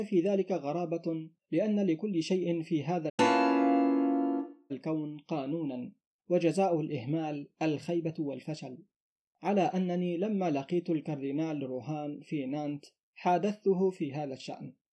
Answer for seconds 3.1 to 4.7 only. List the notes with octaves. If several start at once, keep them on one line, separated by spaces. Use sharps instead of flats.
A#3 C#4 E4 F4 B4 A5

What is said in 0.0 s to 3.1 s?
في ذلك غرابة لأن لكل شيء في هذا